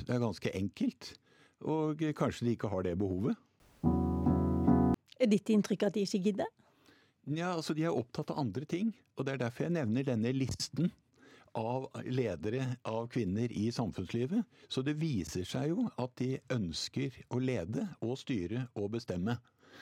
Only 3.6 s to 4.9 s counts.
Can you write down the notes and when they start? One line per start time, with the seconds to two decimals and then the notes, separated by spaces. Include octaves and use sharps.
3.83 E2 C#3 F#3 B3 E4
4.26 E2 C#3 F#3 B3 E4
4.67 E2 C#3 F#3 B3 E4